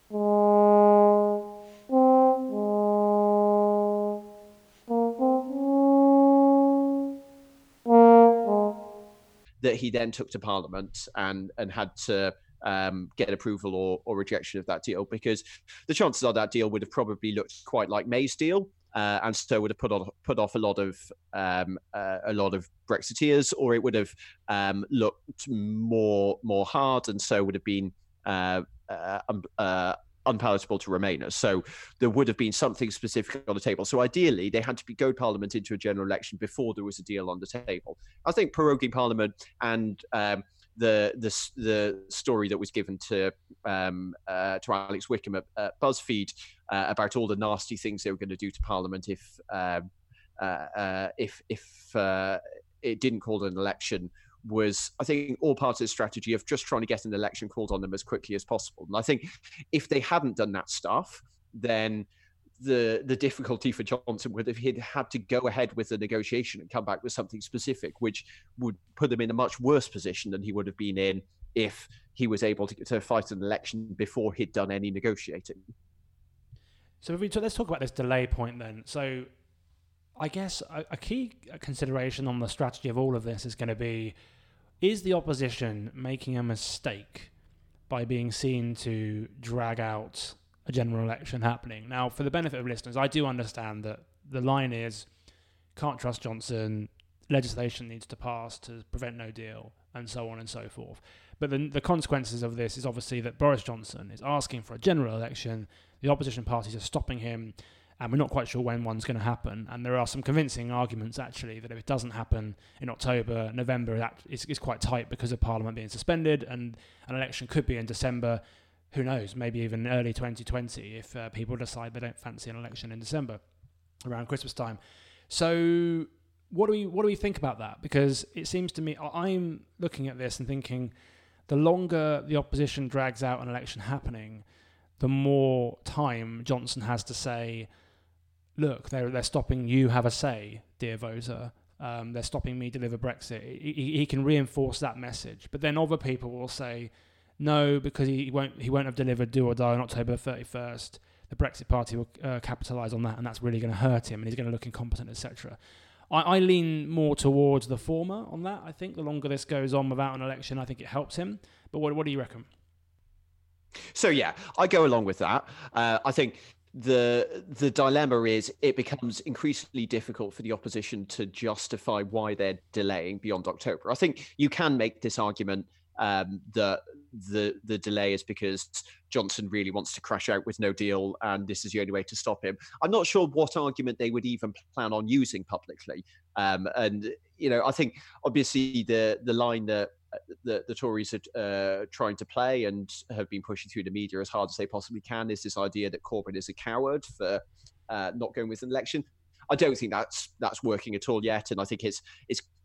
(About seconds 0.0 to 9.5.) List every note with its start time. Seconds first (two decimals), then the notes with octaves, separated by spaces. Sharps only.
0.13 G#3
1.92 C4
2.51 G#3
4.90 A#3
5.20 C4
5.49 C#4
7.88 A#3
8.47 G#3